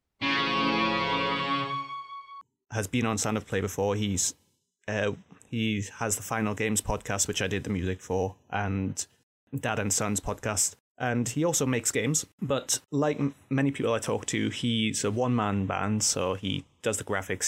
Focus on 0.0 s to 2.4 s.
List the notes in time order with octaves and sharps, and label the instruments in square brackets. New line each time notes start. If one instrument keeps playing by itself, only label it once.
[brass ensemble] A1 E3 F3 [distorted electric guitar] C#3 [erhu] C#6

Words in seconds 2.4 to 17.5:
has been on Sound of Play before. He's uh, he has the Final Games podcast, which I did the music for, and Dad and Sons podcast. And he also makes games, but like many people I talk to, he's a one man band, so he does the graphics,